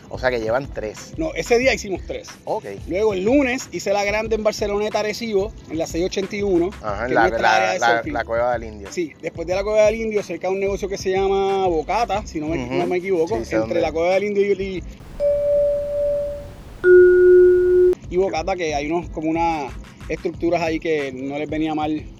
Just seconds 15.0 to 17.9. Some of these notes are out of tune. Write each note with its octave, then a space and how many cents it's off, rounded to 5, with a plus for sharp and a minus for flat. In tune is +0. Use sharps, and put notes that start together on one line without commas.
D5 -25
F#4 -40